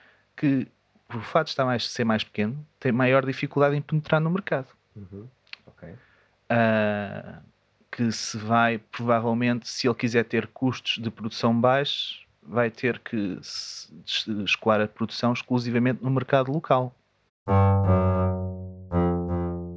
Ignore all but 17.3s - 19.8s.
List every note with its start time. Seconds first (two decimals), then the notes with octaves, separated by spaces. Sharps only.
17.48 G2
17.84 F#2
18.92 F2
19.28 F2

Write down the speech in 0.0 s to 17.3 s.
que, por fato de mais, ser mais pequeno, tem maior dificuldade em penetrar no mercado. Uhum. Ok. Ah, que se vai, provavelmente, se ele quiser ter custos de produção baixos, vai ter que escoar a produção exclusivamente no mercado local,